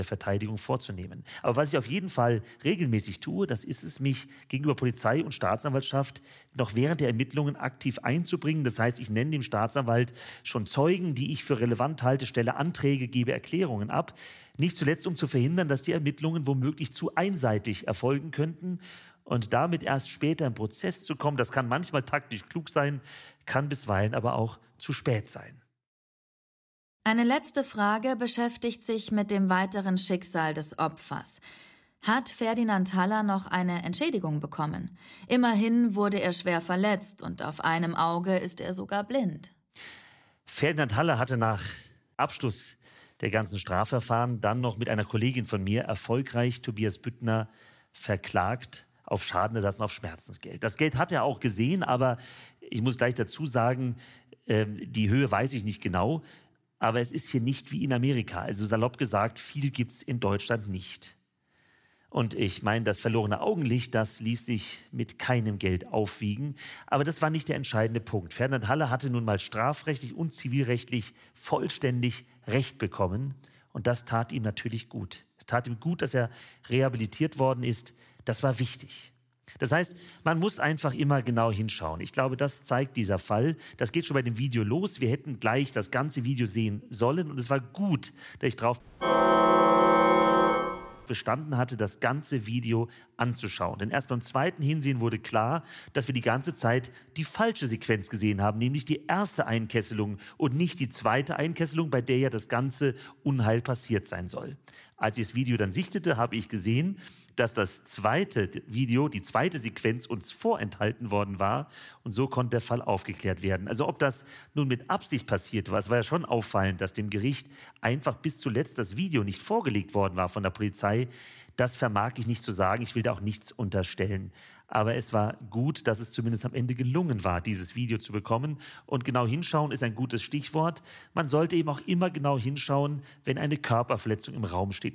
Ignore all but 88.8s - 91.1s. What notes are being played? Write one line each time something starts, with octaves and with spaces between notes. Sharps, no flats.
D2 E3 F#3 C4 C#6 G6